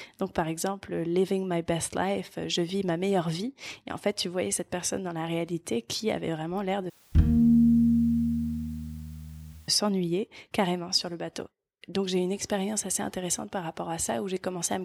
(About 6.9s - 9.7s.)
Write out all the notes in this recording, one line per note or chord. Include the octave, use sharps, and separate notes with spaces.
D#2 A#3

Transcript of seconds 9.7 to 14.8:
s'ennuyer carrément sur le bateau donc j'ai une expérience assez intéressante par rapport à ça où j'ai commencé à me